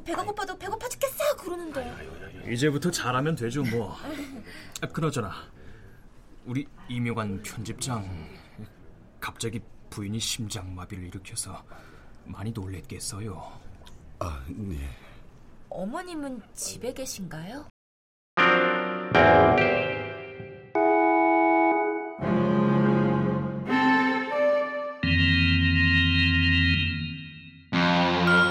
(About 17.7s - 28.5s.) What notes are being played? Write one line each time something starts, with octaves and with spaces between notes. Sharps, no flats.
F3 F#3 C4 D4 A#4
G#1 E2 A#3 C4 G5
G4 C5
E4 G#4 F#5
F#1 C#3 F3 G#3
C4 A4
D5
F2 D#3 E3 A#3 C4
F2
F6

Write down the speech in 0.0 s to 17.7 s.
배가 고파도 배고파 죽겠어 그러는데. 이제부터 잘하면 되죠 뭐. 아, 그나저나 우리 이묘관 편집장 갑자기 부인이 심장마비를 일으켜서 많이 놀랬겠어요. 아, 네. 어머님은 집에 계신가요?